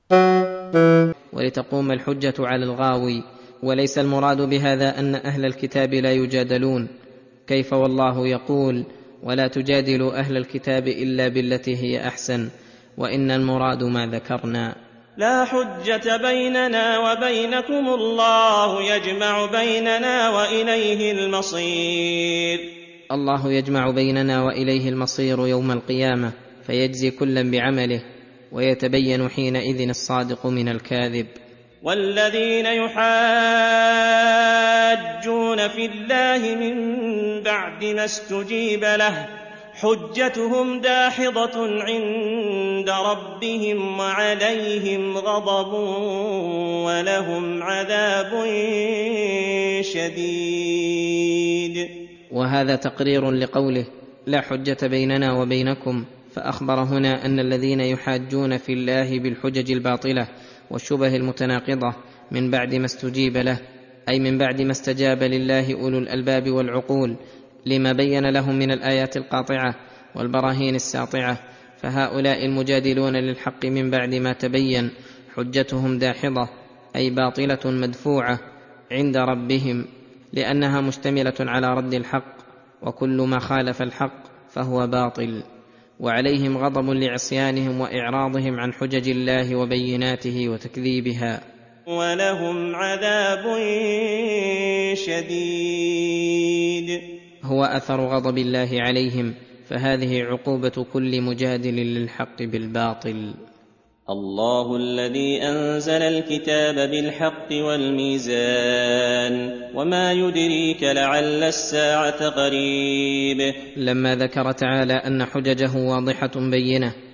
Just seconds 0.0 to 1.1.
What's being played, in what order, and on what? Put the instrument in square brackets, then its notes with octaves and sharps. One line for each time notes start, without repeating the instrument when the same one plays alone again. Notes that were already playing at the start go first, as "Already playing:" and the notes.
[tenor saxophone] F#3
E3